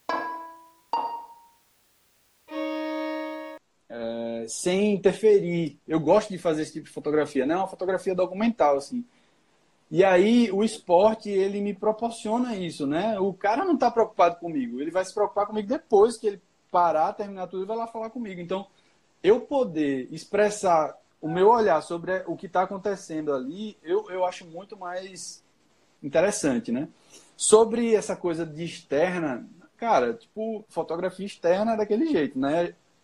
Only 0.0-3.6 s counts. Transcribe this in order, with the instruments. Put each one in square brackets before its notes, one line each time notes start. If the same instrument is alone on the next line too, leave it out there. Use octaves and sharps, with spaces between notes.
[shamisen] E4
A#5
[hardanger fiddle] D#4 C#5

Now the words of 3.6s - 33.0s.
é, sem interferir. Eu gosto de fazer esse tipo de fotografia, não é uma fotografia documental, assim. E aí o esporte, ele me proporciona isso, né? O cara não está preocupado comigo, ele vai se preocupar comigo depois que ele parar, terminar tudo e vai lá falar comigo. Então, eu poder expressar o meu olhar sobre o que está acontecendo ali, eu, eu acho muito mais interessante, né? Sobre essa coisa de externa, cara, tipo, fotografia externa é daquele jeito, né?